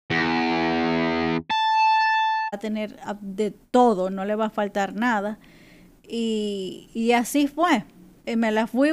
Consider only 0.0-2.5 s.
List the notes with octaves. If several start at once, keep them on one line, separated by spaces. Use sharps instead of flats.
E2
A5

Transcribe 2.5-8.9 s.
a tener de todo, no le va a faltar nada. Y, y así fue. Eh, me la fui